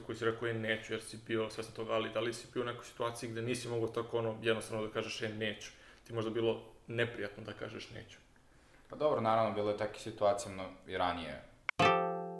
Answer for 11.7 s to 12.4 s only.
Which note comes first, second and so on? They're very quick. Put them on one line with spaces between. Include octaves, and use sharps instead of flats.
F3 A4 G4